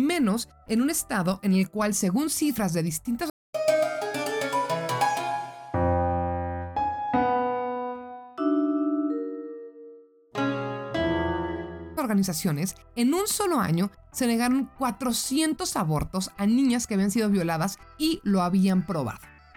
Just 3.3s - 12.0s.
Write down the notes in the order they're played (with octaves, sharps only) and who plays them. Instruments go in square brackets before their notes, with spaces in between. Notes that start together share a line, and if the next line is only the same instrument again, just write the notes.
[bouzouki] D#5
D#4
F5
G#4
D4
A4
C#4
B4
E3
B2
G#5
F4
[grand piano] F2
G#5
B3
[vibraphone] D4 D#4 F#4 E5 E6
A#4
[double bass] B2 [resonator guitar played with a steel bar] G#3 C#4
[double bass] E2 F3 [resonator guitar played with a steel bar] E4